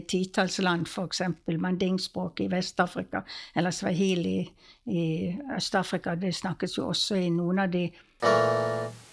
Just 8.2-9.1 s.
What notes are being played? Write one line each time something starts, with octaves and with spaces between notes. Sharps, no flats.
A#2 E3 A3 A#4 C#6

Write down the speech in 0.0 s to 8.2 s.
et titalls land, f.eks. mandingspråk i Vest-Afrika, eller swahili i Øst-Afrika. Det snakkes jo også i noen av de